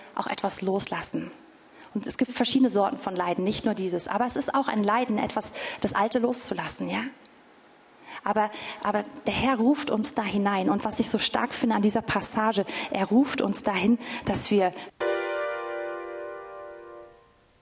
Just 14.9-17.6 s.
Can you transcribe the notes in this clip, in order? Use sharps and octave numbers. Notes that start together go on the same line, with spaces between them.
F4 G4 A#4 B4 D5